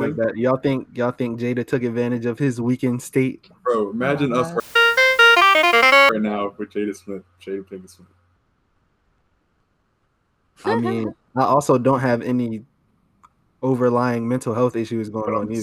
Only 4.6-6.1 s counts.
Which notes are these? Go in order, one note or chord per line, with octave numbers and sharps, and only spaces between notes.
A#4
C5
A#4
F4
G4
D#4
F4
A#3
C4
C#4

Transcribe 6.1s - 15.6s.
right now with Jada Smith, Jada Pinkett Smith. I mean, I also don't have any overlying mental health issues going on either.